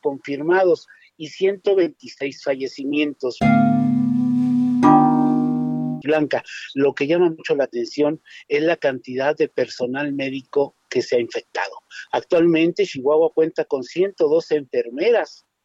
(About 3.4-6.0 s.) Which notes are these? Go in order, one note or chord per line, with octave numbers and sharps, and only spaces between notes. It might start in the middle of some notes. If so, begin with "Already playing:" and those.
A2 D3 A3 B3 F5
D#3 D4 F4 D6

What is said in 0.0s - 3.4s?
confirmados y 126 fallecimientos.